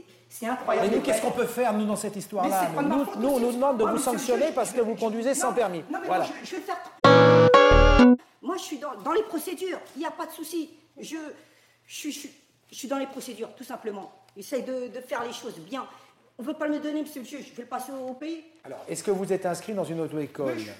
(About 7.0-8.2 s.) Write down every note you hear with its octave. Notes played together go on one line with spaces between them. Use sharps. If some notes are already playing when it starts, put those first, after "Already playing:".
A#2 E3 C#4 D4 B4
D4 G#4 C#5 F6
D#1
B3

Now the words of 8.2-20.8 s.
Moi, je suis dans, dans les procédures. Il n'y a pas de souci. Je, je, suis- dans les procédures, tout simplement. J'essaye de, de faire les choses bien. On ne veut pas me le donner, monsieur le juge. Je vais le passer au, au pays. Alors, est-ce que vous êtes inscrit dans une auto-école